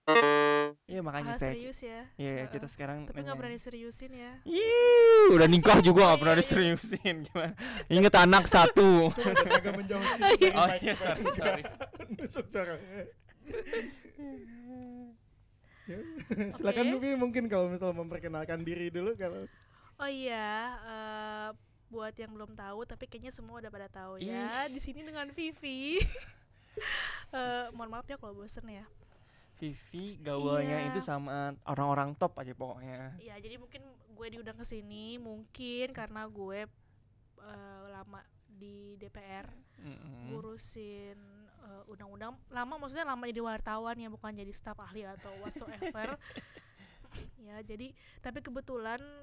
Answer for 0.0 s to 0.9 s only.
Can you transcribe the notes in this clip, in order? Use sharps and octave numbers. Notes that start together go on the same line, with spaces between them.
D#3
A#3
D3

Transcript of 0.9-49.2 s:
Iya makanya Hal saya serius ya. Iya, Heeh. kita sekarang Tapi nggak nanya. berani seriusin ya. Ih, udah nikah juga nggak pernah Iya, iya. diseriusin gimana? Ingat anak satu. Agak menjauh sedikit dari Oh iya, sorry, sorry. nusuk. Ya, Silakan Oke. Luffy mungkin kalau misal memperkenalkan diri dulu kalau Oh iya, eh, buat yang belum tahu tapi kayaknya semua udah pada tahu ya. Di sini dengan Vivi. Eh, mohon maaf ya kalau bosen ya. Vivi gaulnya Iya. itu sama orang-orang top aja pokoknya. Ya, jadi mungkin gue diundang ke sini mungkin karena gue eh, lama di DPR Mm-mm. ngurusin eh, undang-undang lama maksudnya lama jadi wartawan ya bukan jadi staf ahli atau whatsoever. ya, jadi tapi kebetulan